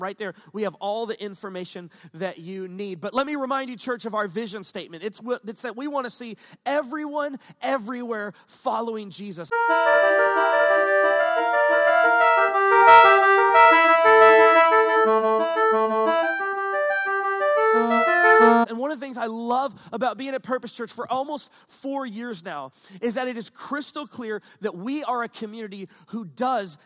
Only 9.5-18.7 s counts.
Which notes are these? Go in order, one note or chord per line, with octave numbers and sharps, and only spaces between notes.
A#4
E4
D5
G4
A#4
E4
D5
G4
D5
E4
F5
A#4
D5
E4
F5
A#4
E5
G4
G4
A#4
E5
G4
G4
A#4
E5
E4
E4
A4
E5
E4
E4
A4
A4
A3
A3
E4
A4
A3
A3
E4
G5
G4
G4
D5
G5
G4
G4
D5
A4
A#3
E5
F4
A4
A#3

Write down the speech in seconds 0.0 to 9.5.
Right there, we have all the information that you need. But let me remind you, church, of our vision statement. It's, what it's that we want to see everyone everywhere following Jesus.